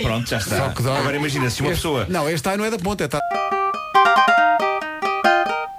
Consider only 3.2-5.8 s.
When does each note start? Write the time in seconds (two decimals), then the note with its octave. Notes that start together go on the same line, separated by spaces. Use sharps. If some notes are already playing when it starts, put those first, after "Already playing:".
Already playing: F5
3.31 G4 D#5
3.51 G4
3.74 D#5
3.94 G4 G5 C6
4.05 F5 A#5
4.16 D#5 G5 C6
4.28 F5 A#5
4.37 D#4
4.59 G4 D#5
4.81 D#4
5.02 G4 D#5
5.24 F4 D#5 G5
5.46 A#4 D#5